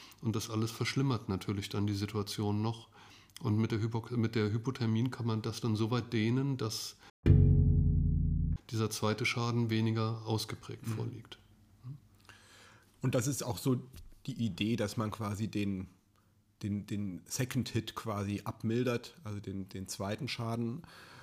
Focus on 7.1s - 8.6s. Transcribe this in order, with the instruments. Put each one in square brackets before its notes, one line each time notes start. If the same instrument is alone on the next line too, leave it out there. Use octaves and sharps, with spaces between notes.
[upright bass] F#1 E2